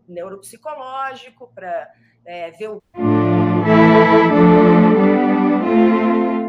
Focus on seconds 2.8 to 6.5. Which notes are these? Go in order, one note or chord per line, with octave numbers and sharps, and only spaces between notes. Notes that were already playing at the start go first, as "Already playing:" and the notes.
A2 F3 A3 D4 F4
E3 A3 E4 A4
F3 A3 D4 A4
G3 B3 D4
A3 C4 F4